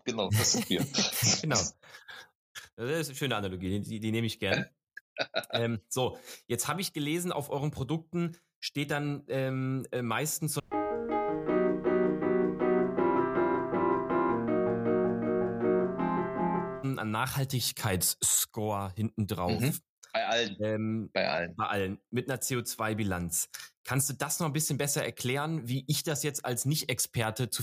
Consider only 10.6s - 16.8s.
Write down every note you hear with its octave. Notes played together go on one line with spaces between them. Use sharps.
D#4 G#4
A#3
D#4 G#4
D#3
F#3 B3 D#4 G4
D#3
F#3 B3 D#4 G4
D#3
F#3 B3 D#4 G4
D#3
F#3 B3 D#4 G4
C3
E3 G3 C4 F4
C3
E3 G3 C4 F4
C3
E3 G3 C4 F4
C3
E3 G3 C4 F4
A#2
F#3 A#3 D#4
A#2
F#3 A#3 D#4
A#2
F#3 A#3 D#4
A#2
F#3 A#3 D#4
C3
F3 G#3 C4
C3
F3 G#3 C4
C3